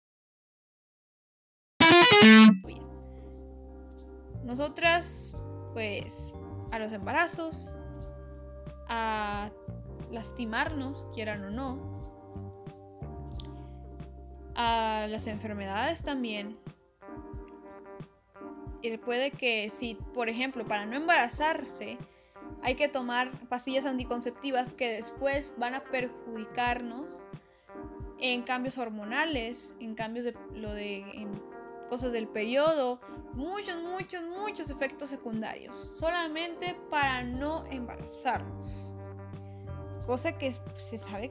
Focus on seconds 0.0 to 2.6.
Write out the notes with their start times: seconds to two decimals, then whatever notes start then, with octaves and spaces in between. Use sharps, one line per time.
1.81 E4
1.92 F4
2.02 B4
2.12 G#4
2.22 A3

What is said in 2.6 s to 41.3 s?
bien. Nosotras, pues, a los embarazos, a lastimarnos, quieran o no, a las enfermedades también. Y puede que si, por ejemplo, para no embarazarse, hay que tomar pastillas anticonceptivas que después van a perjudicarnos en cambios hormonales, en cambios de lo de cosas del periodo, muchos, muchos, muchos efectos secundarios, solamente para no embarazarnos. Cosa que se sabe